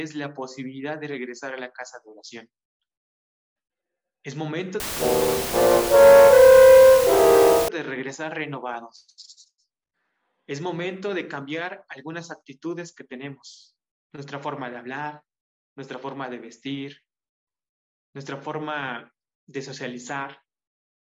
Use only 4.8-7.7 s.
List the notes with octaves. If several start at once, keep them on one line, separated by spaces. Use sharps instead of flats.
D#2 B2
E2 A#2 F3
F4 A4 A#4 C#5
B4 C5
F3 D#4 E4 G4 G#4 A#4